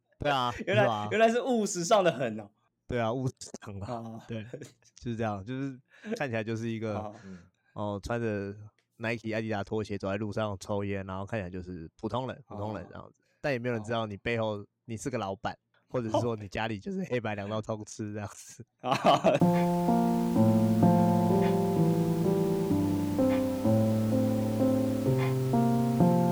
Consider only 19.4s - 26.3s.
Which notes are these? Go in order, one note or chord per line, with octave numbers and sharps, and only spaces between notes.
F3
A#3
A2
F3
G3
E3
G3
G2
C4
A2
C4
C4
C3
A#3
F3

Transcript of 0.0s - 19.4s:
对啊，原来原来是务实上的狠哦。对啊，物质很好，对，就是这样，就是看起来就是一个哦，哦，穿着 Nike、阿迪达拖鞋走在路上抽烟，然后看起来就是普通人，普通人这样子，但也没有人知道你背后你是个老板，或者是说你家里就是黑白两道通吃这样子啊，